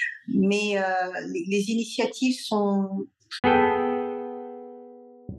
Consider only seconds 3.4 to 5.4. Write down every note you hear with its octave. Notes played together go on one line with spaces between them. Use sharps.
B3 G#4 A4 G5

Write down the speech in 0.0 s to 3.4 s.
Mais les, initiatives sont,